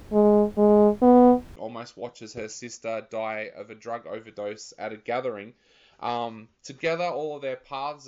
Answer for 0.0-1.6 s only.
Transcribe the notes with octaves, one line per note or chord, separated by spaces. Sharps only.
G#3
G#3
B3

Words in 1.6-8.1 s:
almost watches her sister die of a drug overdose at a gathering. Um, together, all of their paths